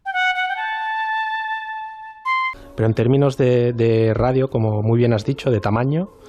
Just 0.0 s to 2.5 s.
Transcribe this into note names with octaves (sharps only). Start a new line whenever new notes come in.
G5
F#5
F#5
G5
A5
C6